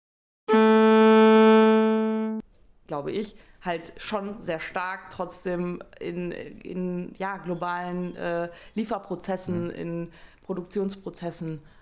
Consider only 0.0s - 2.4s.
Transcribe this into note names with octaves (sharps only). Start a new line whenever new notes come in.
A3